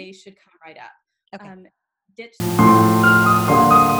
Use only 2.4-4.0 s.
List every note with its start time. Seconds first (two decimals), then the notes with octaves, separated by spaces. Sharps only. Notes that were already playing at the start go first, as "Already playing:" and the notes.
Already playing: A2 F3
2.59 A2 F3 A3 C6
3.03 F6
3.26 D#6
3.48 D3 G3 A#3 C6
3.71 D#6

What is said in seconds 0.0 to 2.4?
they should come right up. Okay. Um, ditch